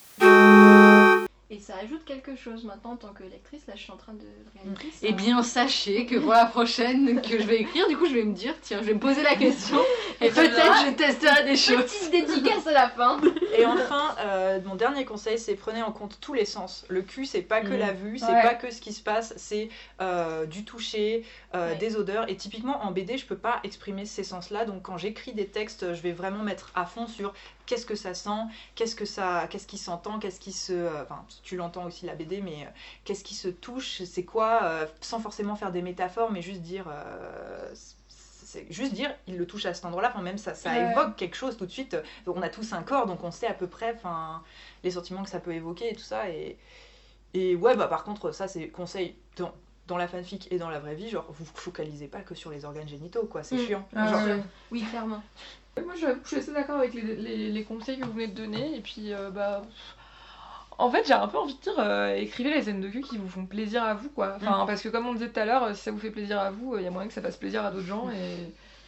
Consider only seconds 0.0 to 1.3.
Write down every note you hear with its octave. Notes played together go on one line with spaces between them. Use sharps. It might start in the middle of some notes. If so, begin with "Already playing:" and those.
G#3 F#4 A4 G5 D#6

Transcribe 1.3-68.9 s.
Et ça ajoute quelque chose. Maintenant, en tant que lectrice, là, je suis en train de réaliser ça. Eh bien, sachez que pour la prochaine que je vais écrire, du coup, je vais me dire, tiens, je vais me poser la question et peut-être je testerai des choses. Petite dédicace à la fin. Et enfin, euh, mon dernier conseil, c'est prenez en compte tous les sens. Le cul, c'est pas que Mm. la vue, c'est Ouais. pas que ce qui se passe, c'est euh, du toucher, euh, Ouais. des odeurs. Et typiquement, en BD, je peux pas exprimer ces sens-là. Donc, quand j'écris des textes, je vais vraiment mettre à fond sur qu'est-ce que ça sent, qu'est-ce que ça, qu'est-ce qui s'entend, qu'est-ce qui se, euh, enfin, tu l'entends aussi la BD, mais euh, qu'est-ce qui se touche, c'est quoi, euh, sans forcément faire des métaphores, mais juste dire. euh, c'est juste dire, il le touche à cet endroit-là, enfin même ça, ça Ouais. évoque quelque chose tout de suite. On a tous un corps, donc on sait à peu près, enfin, les sentiments que ça peut évoquer et tout ça. Et, et ouais, bah par contre, ça c'est conseil dans, dans la fanfic et dans la vraie vie, genre vous focalisez pas que sur les organes génitaux, quoi, c'est Mm. chiant. Ah, Genre. Oui, clairement. Moi, je suis assez d'accord avec les, les- les conseils que vous venez de donner. Et puis, euh, bah. En fait, j'ai un peu envie de dire, euh, écrivez les scènes de cul qui vous font plaisir à vous, quoi. Enfin, Mm. parce que comme on disait tout à l'heure, euh, si ça vous fait plaisir à vous, il y a moyen que ça fasse plaisir à d'autres gens. Et,